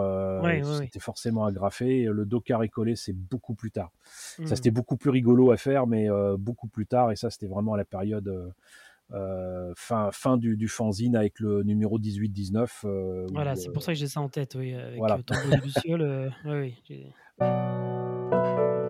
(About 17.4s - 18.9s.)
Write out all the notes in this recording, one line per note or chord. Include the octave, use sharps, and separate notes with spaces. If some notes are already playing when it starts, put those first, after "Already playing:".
Already playing: B2 F#3 D5 F#5
B2 F#3 B4 E5
A4 D5